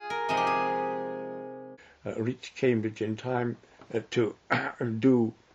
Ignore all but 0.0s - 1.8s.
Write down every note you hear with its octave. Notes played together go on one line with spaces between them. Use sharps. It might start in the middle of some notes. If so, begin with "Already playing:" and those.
Already playing: F4 G#4
A#4
C3 F3 G#3 D#4 G#4
G4
G#4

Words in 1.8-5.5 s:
uh, reach Cambridge in time uh, to do